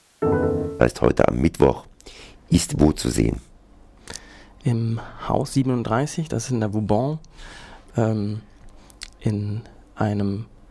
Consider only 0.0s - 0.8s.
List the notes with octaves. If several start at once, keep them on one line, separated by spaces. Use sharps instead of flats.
F#1 E2 D#3 A4
B4
A4